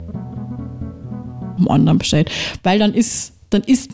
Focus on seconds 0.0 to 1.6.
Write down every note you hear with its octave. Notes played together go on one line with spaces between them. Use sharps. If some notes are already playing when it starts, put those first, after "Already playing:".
Already playing: E2
G#3
B2 F#3 A3
A3
B2 G#3 B3
B3
E2 A3 C#4
E2 A3 C#4
B2
G#3 B3
B2
F#3 A3